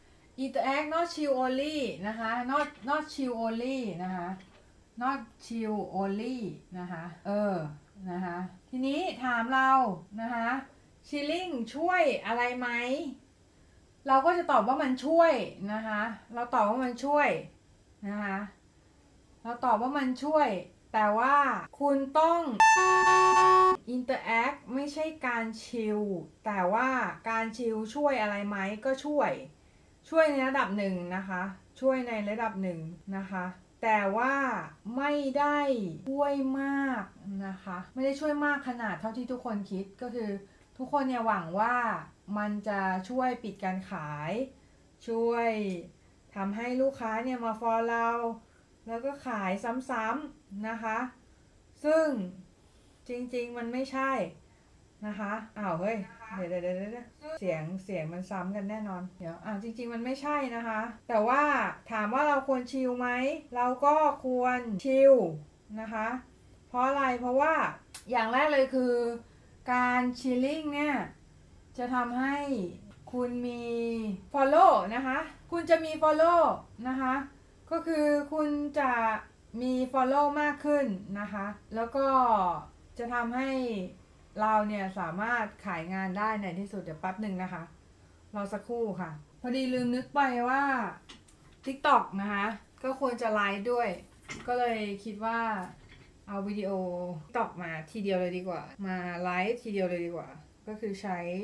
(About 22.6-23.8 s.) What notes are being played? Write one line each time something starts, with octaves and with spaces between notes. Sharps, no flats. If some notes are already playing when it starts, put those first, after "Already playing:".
Already playing: A5
F#4
F#4
F#4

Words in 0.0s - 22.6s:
interact not chill only นะคะ not not chill only นะคะ not chill only นะคะ เออนะคะทีนี้ถามเรานะคะ chilling ช่วยอะไรไหม เราก็จะตอบว่ามันช่วยนะคะเราตอบว่ามันช่วยนะคะเราตอบว่ามันช่วยแต่ว่าคุณต้อง